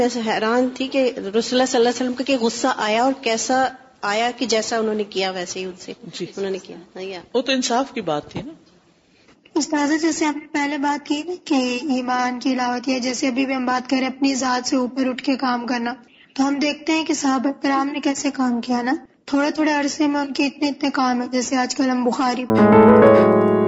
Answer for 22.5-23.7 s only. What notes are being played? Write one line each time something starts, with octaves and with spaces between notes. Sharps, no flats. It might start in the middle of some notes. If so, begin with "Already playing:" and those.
Already playing: A2
G#3
A2 A4
G#3 B4
A2 C#5
F#3